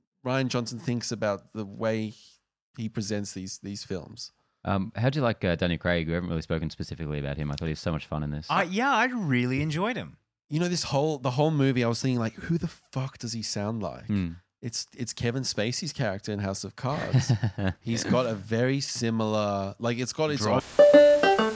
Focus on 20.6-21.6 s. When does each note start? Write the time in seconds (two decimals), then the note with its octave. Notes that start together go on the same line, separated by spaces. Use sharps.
20.79 D5
20.93 D4
21.23 G4
21.38 A3